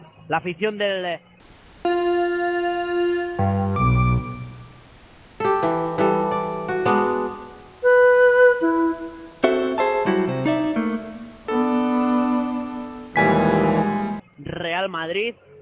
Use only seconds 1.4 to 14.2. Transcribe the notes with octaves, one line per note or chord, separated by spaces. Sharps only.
F4
G2
B1 D6
G4 A4
E3
E3 G3 A4
D5
F#4
G#3 B3 D4
B4
E4
C4 F#4 A4 C5 E5
G#4 C5 E5 A5
F#3 G3 E4 F#4
C3 C5
D#4 D5 E5
A3 A#3
B3 D4 A4
D#2 A#2 E3 G3 G#3 G#5 B6